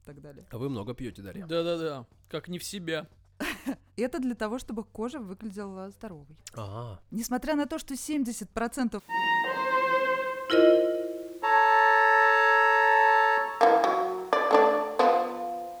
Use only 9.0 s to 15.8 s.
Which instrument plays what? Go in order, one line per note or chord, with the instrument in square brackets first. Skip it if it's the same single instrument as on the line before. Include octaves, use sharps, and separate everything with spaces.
[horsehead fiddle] A#5
C5
[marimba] E4 F4 A#4 C5 D#5
[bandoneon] A4 C#5 A5 A#5
[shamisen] E3 A#3
F#3
D5
A3 D4 D5
F3 B3 C5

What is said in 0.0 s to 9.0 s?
и так далее. А вы много пьете, Дарья. Да-да-да. Как не в себя. И Это для того, чтобы кожа выглядела здоровой. Ага. Несмотря на то, что 70%